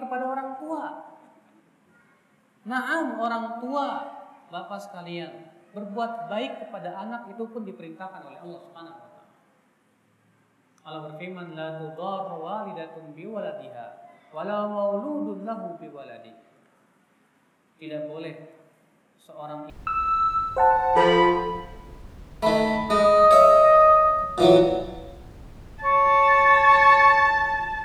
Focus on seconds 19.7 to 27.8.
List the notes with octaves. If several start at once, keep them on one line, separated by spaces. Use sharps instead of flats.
E6
C5 F#5 A5
F3 A4 B5
D#3 A3 B5
G#3 D#5
C#5 E5
A#2 E3 F#3
C#5 A5